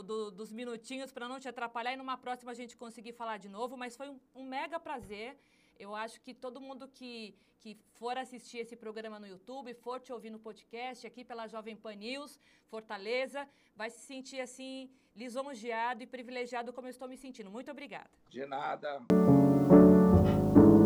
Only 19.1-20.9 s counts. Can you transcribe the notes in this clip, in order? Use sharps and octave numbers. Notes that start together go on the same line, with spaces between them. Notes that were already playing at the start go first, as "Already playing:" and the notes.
Already playing: F#3 A3 D4
C#3
F#3 A3 D4
G#1
G#2 E3 A3 D4